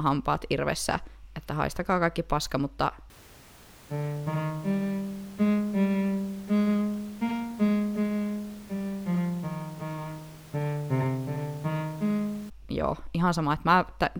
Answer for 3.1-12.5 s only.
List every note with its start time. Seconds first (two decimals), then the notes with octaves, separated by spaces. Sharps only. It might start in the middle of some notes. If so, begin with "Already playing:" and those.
3.91 D3
4.27 D#3
4.64 G3
5.38 G#3
5.74 G3
6.49 G#3
7.21 A#3
7.59 G#3
7.95 G#3
8.70 G3
9.06 F3
9.43 D#3
9.80 D#3
10.54 D3
10.90 C3
11.27 D3
11.64 D#3
12.01 G#3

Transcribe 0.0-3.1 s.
hampaat irvessä, että haistakaa kaikki paska, mutta